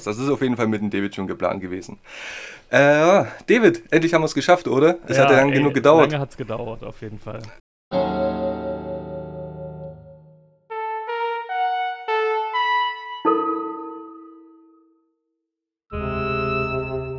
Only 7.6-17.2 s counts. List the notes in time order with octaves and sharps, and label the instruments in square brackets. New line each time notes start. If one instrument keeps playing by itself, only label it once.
[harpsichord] D#2 A2 F#3 C#4 G#4 C5
[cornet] A4
A#4
F#5
A4
B5
[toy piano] E4 A4 A#4
[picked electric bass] E1 D2 [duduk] C3 [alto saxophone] G#3 [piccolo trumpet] E6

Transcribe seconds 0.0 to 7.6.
Das ist auf jeden Fall mit dem David schon geplant gewesen. Äh, David, endlich haben wir es geschafft, oder? Es ja, hat ja lang ey, genug gedauert. Lange hat es gedauert, auf jeden Fall.